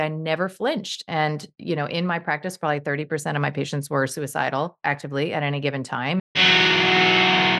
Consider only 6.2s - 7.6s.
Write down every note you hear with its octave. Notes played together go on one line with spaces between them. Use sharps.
E2 F#3